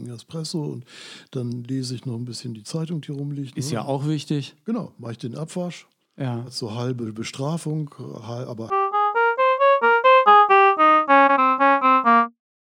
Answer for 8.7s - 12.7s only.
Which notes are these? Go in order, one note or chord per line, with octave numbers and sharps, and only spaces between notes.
G4
G#4
A#4
C5
C#5
A#4
C5
G#4
G4
D#4
C#4
C#4
C4
C#4
C4
A#3